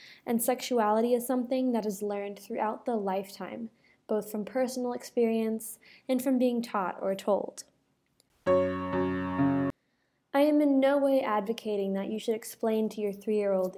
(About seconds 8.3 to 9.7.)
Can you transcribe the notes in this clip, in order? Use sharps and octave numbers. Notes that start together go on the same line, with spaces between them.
F#2 C#5
F#2
C#3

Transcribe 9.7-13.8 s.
I am in no way advocating that you should explain to your three year old